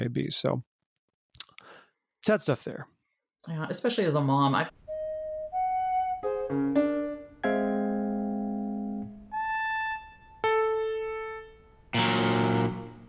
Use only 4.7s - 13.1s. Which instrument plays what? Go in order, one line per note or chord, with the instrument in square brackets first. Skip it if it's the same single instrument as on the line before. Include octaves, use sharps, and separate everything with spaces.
[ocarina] D#5
F#5
[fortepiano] G#4 [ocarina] C5
[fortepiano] C#3 [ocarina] A#4
[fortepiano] D4
[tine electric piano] G#3 C4 E5 F5 G5 G#6
[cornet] A5
[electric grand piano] A4
[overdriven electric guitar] A#2 F#3